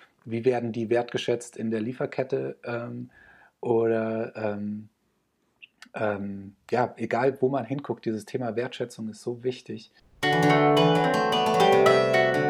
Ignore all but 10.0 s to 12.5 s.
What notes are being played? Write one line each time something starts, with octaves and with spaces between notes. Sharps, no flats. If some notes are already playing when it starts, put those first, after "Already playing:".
D3 F#4
E3
D3
A3
E3 B4
F#3
C4
A3
B3 D5
A3
F#3
G3 G4
C3
C3 E5
F#4
D3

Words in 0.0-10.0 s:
Wie werden die wertgeschätzt in der Lieferkette? Ähm, oder ähm, ähm, ja, egal wo man hinguckt, dieses Thema Wertschätzung ist so wichtig.